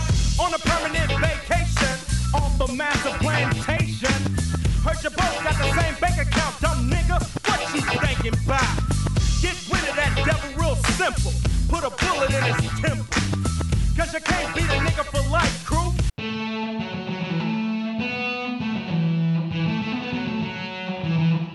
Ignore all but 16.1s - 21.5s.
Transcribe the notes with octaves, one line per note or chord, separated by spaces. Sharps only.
A3
F#3
F#3
F#3
F#3
E3
A3
B3
A3
F#3
E3
E3
A3
A3
B3
B3
F#3
A3
F#3
E3
E3